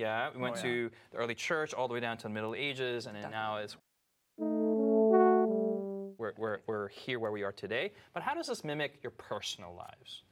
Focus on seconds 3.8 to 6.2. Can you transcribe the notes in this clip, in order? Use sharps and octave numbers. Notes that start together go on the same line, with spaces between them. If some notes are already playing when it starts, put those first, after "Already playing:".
A3 D#4
C#4
F#4
G3